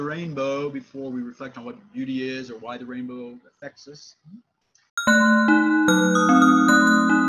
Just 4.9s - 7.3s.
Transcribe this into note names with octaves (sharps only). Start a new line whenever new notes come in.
F6
A3 F#6
D#4
F#3 F6
D#6
C4
F6
A3 F#6
F#6
D#4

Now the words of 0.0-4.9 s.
rainbow before we reflect on what beauty is or why the rainbow affects us.